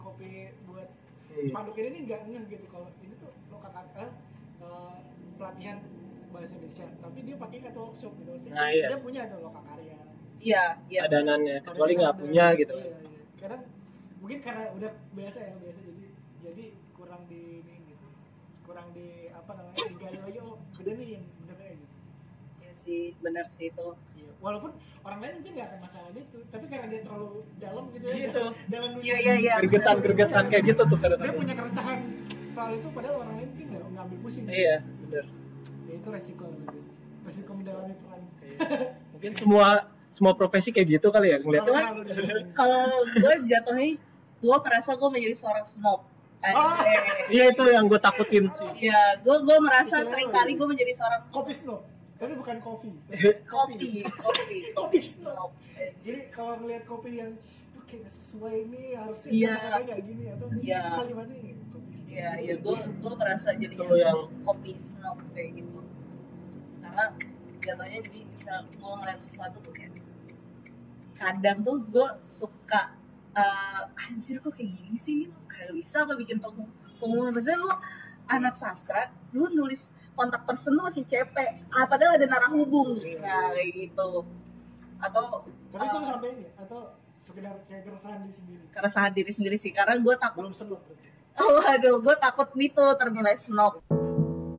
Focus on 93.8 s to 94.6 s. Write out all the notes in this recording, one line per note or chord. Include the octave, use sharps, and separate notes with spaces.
E2 A4 C#5
E2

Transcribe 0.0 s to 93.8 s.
kopi buat Hmm. spanduk ini nih nggak ngeh gitu kalau ini tuh lokal eh, uh, pelatihan bahasa Indonesia tapi dia pakai kata workshop gitu Nah, iya. dia punya tuh lokal karya iya iya Adanannya kecuali nggak ada- punya gitu. iya, iya. kadang mungkin karena udah biasa ya biasa jadi jadi kurang di ini gitu kurang di apa namanya digali lagi oh beda nih yang bener kayak gitu iya sih benar sih itu Iya. Walaupun orang lain mungkin nggak akan masalah itu, tapi karena dia terlalu dalam gitu ya, Gitu. dalam dunia. Iya, iya, iya. Gergetan gergetan kayak gitu tuh Dia kadang-kadang. punya keresahan soal itu, padahal orang lain mungkin nggak ngambil pusing. Iya, bener. Ya itu resiko. Resiko mendalami peran. Mungkin semua semua profesi kayak gitu kali ya ngeliat. Kalau gue jatuhnya gue merasa gue menjadi seorang snob Ah. Eh, Iya itu yang gue takutin sih. Iya, gue gue merasa sering kali ya? gue menjadi seorang kopi snob, tapi bukan kopi. kopi, kopi, Kopi snob. Jadi kalau ngeliat kopi yang "Duh, kayak nggak sesuai ini harusnya kata-katanya nggak gini atau Iya. kalimatnya ini kopi snob. Iya, iya, gue gue merasa jadi yang- kopi snob kayak gitu. Karena jatuhnya jadi bisa gue ngeliat sesuatu tuh kayak kadang tuh gue suka eh, anjir kok kayak gini sih ini kayak bisa apa bikin pengumuman pengumuman biasanya lu anak sastra lu nulis kontak person tuh masih CP ah, padahal ada narah hubung nah kayak gitu atau Tapi itu eh, sampai ini atau sekedar kayak keresahan diri sendiri. keresahan diri sendiri sih karena gue takut Belum berarti. oh aduh gue takut itu ternilai snob